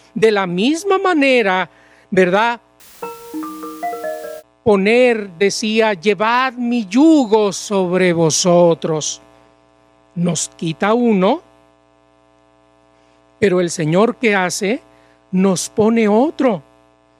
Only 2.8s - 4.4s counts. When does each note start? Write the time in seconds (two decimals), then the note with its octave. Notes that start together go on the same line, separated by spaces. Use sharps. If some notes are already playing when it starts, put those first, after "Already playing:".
3.02 A#4 A#5
3.34 D#4
3.43 D6
3.63 A#4 D6
3.83 F5
3.93 A#4
4.04 D#5
4.24 A#4 D5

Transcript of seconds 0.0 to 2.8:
de la misma manera, ¿verdad?